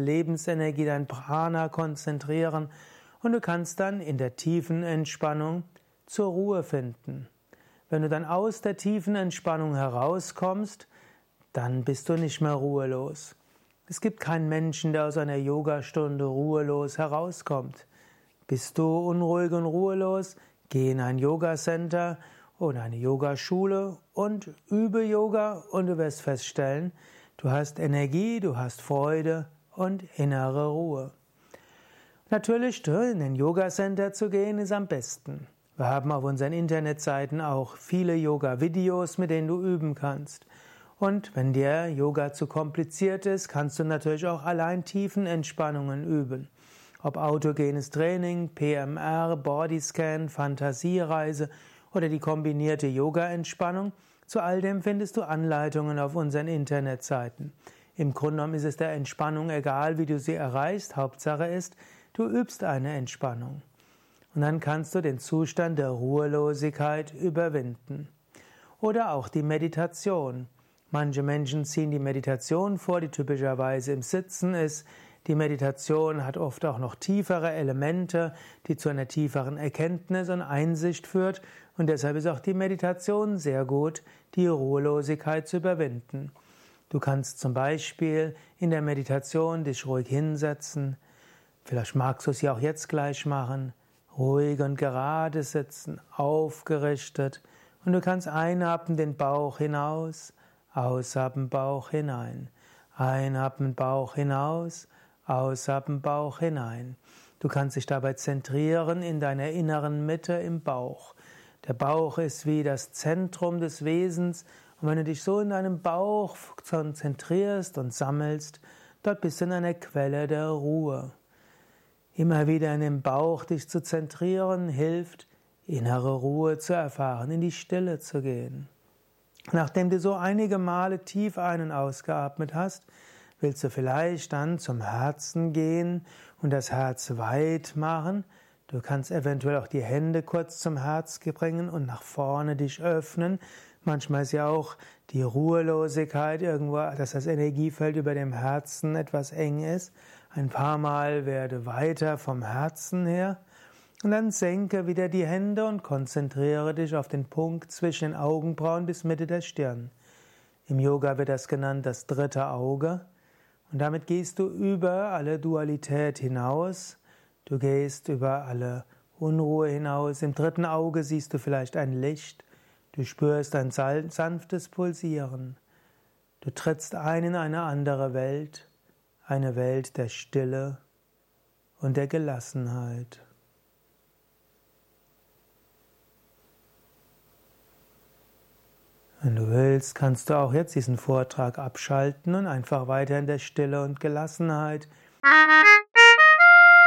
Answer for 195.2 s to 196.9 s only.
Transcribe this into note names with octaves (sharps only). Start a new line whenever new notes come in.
C#4
D#4
D#4
G#4
A#4
D#5
F5